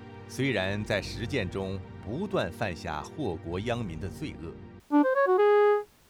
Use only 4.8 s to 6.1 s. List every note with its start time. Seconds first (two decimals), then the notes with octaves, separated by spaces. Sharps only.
4.93 D4
5.04 C5
5.15 C#5
5.27 F#4
5.38 G#4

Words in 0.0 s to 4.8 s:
虽然在实践中不断犯下祸国殃民的罪恶，